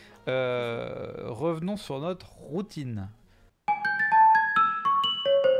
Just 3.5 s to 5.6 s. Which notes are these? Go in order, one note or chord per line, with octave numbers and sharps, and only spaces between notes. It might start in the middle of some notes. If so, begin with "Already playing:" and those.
G#5
G6
A6
A5
G#6
E6
C#6
F#7
C#5
C5